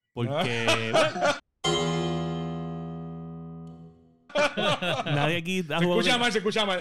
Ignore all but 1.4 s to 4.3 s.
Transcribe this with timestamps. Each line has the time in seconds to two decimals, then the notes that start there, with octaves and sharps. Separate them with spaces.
1.64 E2 F4 C6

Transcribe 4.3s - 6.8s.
nadie aquí ha se escucha mal, se escucha mal.